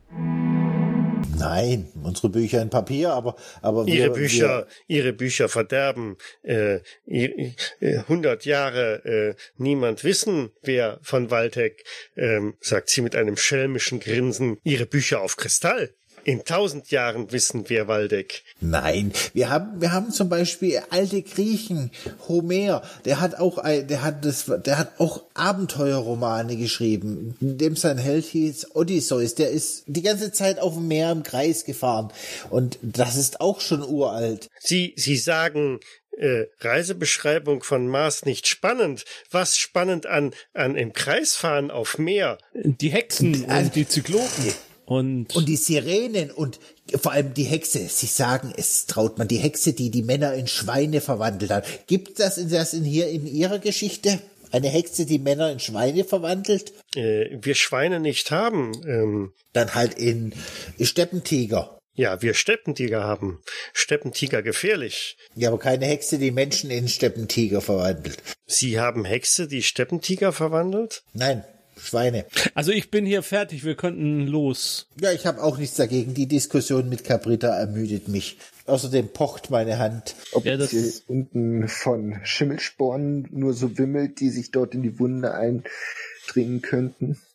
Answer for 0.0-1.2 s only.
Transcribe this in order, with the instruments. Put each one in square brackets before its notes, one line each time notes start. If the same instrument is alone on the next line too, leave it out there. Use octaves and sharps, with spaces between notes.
[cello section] E3 G3 A3 B3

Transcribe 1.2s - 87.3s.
Nein, unsere Bücher in Papier, aber aber wir, Ihre Bücher, ihre Bücher verderben. Äh, ihr- äh, 100 Jahre äh, niemand wissen, wer von Waldeck, ähm, sagt sie mit einem schelmischen Grinsen, ihre Bücher auf Kristall. In tausend Jahren wissen wir Waldeck. Nein, wir haben, wir haben zum Beispiel alte Griechen, Homer, der hat auch, ein- der hat das, der hat auch Abenteuerromane geschrieben. Dem sein Held hieß Odysseus. Der ist die ganze Zeit auf dem Meer im Kreis gefahren. Und das ist auch schon uralt. Sie, Sie sagen, äh, Reisebeschreibung von Mars nicht spannend. Was spannend an, an im Kreis fahren auf Meer? Die Hexen und die Zyklopen. Und, Und die Sirenen und vor allem die Hexe. Sie sagen, es traut man die Hexe, die die Männer in Schweine verwandelt hat. Gibt das in das in hier in ihrer Geschichte? Eine Hexe, die Männer in Schweine verwandelt? Äh, wir Schweine nicht haben. Ähm, Dann halt in Steppentiger. ja, wir Steppentiger haben. Steppentiger gefährlich. Ja, aber keine Hexe, die Menschen in Steppentiger verwandelt. Sie haben Hexe, die Steppentiger verwandelt? Nein, Schweine. also ich bin hier fertig, wir könnten los. Ja, ich habe auch nichts dagegen. Die Diskussion mit Caprita ermüdet mich. Außerdem pocht meine Hand. Ob Ja, es das- hier unten von Schimmelsporen nur so wimmelt, die sich dort in die Wunde eindringen könnten.